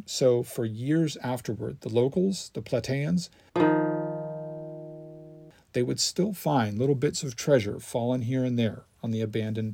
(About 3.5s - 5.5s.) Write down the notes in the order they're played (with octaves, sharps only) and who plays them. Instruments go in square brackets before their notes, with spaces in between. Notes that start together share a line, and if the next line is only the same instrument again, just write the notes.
[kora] D#3 F3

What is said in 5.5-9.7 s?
they would still find little bits of treasure fallen here and there on the abandoned